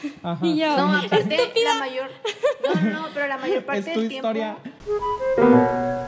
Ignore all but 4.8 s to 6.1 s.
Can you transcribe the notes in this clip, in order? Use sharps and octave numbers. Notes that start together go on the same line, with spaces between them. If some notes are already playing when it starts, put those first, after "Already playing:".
G#4
B5
C5
A#3 B3 G4
B2 C#5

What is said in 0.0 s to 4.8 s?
Ajá. Y yo, No, aparte, la mayor. No, no, no, pero la mayor parte Es tu del tiempo historia.